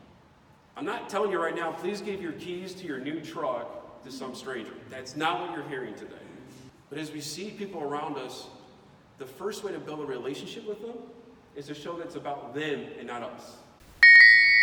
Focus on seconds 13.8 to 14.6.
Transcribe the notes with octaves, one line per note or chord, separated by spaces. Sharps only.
A#6 C#7
A#6
B6